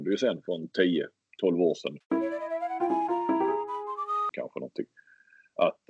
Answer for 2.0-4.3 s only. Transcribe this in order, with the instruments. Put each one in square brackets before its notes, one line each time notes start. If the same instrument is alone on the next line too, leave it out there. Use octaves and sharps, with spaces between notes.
[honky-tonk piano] E4 [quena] A#4
[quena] C#5
D5
D#5
E5
F5
F#5
[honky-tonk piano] F4 [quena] G5
[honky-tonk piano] E4 [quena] G#5
[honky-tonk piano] F4 [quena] A#5
[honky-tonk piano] E4
G4
G#4
[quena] B5
C6
D6
D#6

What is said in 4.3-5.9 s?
kanske någonting. Att